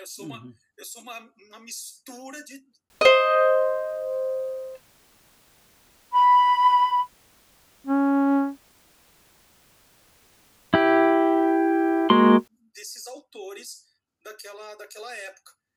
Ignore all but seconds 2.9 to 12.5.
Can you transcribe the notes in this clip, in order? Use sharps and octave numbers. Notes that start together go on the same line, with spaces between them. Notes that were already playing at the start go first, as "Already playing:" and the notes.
C5 D#5
B5
C#4
E4 G4
G#3 A#3 F#4 C6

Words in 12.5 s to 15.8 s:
desses autores daquela, daquela época.